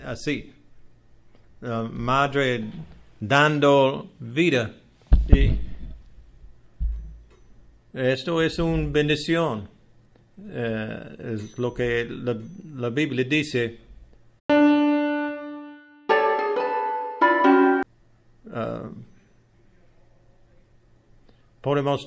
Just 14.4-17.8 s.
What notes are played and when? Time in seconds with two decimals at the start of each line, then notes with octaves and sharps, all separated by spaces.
14.49 D4
16.09 G4 A4 C#5 D5
16.39 G#4
16.56 B4 A5
17.21 E4 F4 D5 B5
17.44 C#4 F#4 G4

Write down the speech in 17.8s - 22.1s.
Uh, podemos